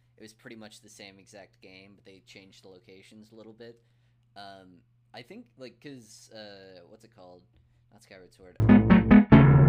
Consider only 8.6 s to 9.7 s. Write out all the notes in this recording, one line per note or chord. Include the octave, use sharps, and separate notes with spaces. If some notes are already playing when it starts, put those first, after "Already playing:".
Already playing: B1 A2
G#3 B3
F#3 A3
G#3 B3
E1 D#2 C#3 A3 C#4